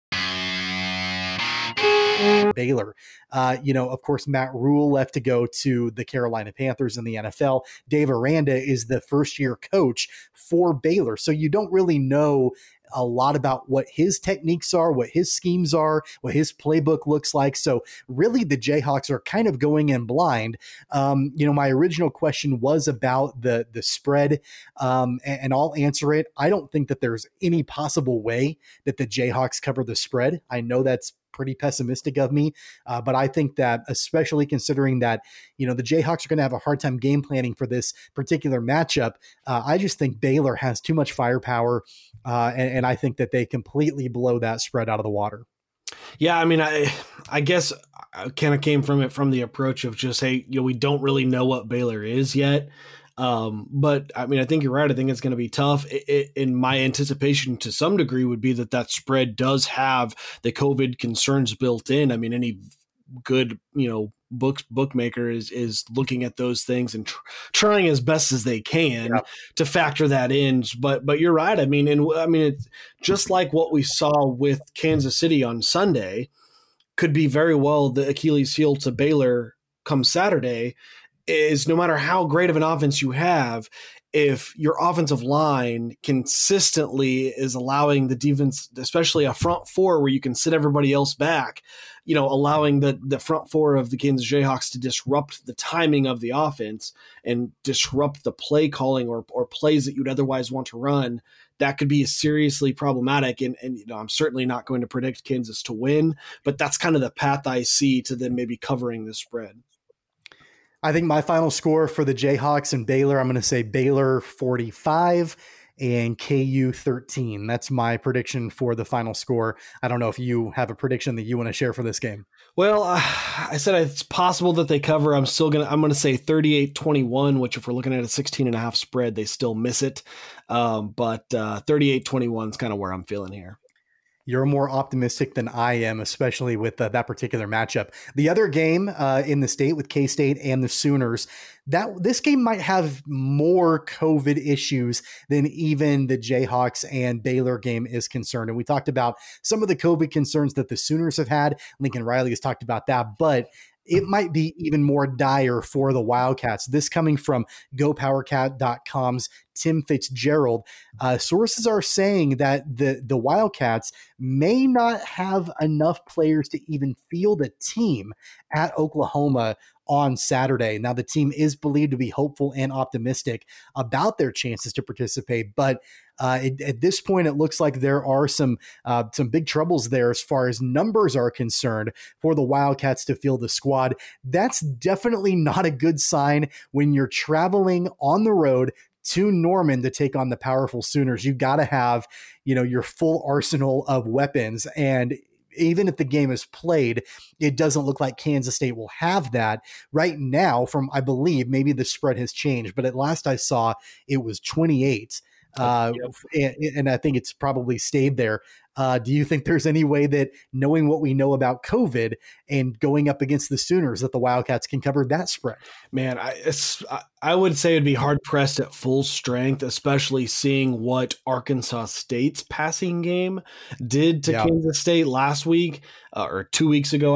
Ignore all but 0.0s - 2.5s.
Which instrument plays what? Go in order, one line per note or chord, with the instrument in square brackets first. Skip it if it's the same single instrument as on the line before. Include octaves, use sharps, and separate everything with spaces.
[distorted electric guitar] F#2
A#2 D#3
[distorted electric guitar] C4 F#4 [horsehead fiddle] G#4
[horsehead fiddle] G#3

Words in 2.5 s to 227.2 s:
Baylor. Uh, you know, of course, Matt Rhule left to go to the Carolina Panthers in the NFL. Dave Aranda is the first year coach for Baylor. So you don't really know a lot about what his techniques are, what his schemes are, what his playbook looks like. So really, the Jayhawks are kind of going in blind. Um, you know, my original question was about the the spread, um, and, and I'll answer it. I don't think that there's any possible way that the Jayhawks cover the spread. I know that's pretty pessimistic of me. Uh, but I think that, especially considering that, you know, the Jayhawks are going to have a hard time game planning for this particular matchup, uh, I just think Baylor has too much firepower. Uh, and, and I think that they completely blow that spread out of the water. Yeah, I mean, I I guess I kind of came from it from the approach of just hey, you know, we don't really know what Baylor is yet. Um, but I mean, I think you're right. I think it's going to be tough. It, it, in my anticipation, to some degree, would be that that spread does have the COVID concerns built in. I mean, any good, you know, books bookmaker is is looking at those things and tr- trying as best as they can yeah. to factor that in. But but you're right. I mean, and I mean, it's just like what we saw with Kansas City on Sunday, could be very well the Achilles heel to Baylor come Saturday is no matter how great of an offense you have, if your offensive line consistently is allowing the defense, especially a front four where you can sit everybody else back, you know, allowing the, the front four of the Kansas Jayhawks to disrupt the timing of the offense and disrupt the play calling or, or plays that you'd otherwise want to run, that could be seriously problematic. And, and, you know, I'm certainly not going to predict Kansas to win, but that's kind of the path I see to them maybe covering the spread. I think my final score for the Jayhawks and Baylor, I'm going to say Baylor 45 and KU 13. That's my prediction for the final score. I don't know if you have a prediction that you want to share for this game. Well, uh, I said it's possible that they cover. I'm still going to I'm going to say 38-21, which if we're looking at a 16 and a half spread, they still miss it. Um, but uh, 38-21 is kind of where I'm feeling here you're more optimistic than I am, especially with uh, that particular matchup. The other game uh, in the state with K State and the Sooners, that this game might have more COVID issues than even the Jayhawks and Baylor game is concerned. And we talked about some of the COVID concerns that the Sooners have had. Lincoln Riley has talked about that, but it might be even more dire for the Wildcats. This coming from GoPowerCat.com's Tim Fitzgerald. Uh, sources are saying that the, the Wildcats may not have enough players to even field a team at Oklahoma on Saturday. Now, the team is believed to be hopeful and optimistic about their chances to participate, but uh, it, at this point, it looks like there are some uh, some big troubles there as far as numbers are concerned for the Wildcats to field the squad. That's definitely not a good sign when you're traveling on the road to Norman to take on the powerful Sooners. You got to have, you know, your full arsenal of weapons. And even if the game is played, it doesn't look like Kansas State will have that right now. From I believe maybe the spread has changed, but at last I saw it was 28 uh, and, and, I think it's probably stayed there. Uh, do you think there's any way that knowing what we know about COVID and going up against the Sooners that the Wildcats can cover that spread? Man, I I would say it'd be hard pressed at full strength, especially seeing what Arkansas State's passing game did to yeah. Kansas State last week uh, or two weeks ago,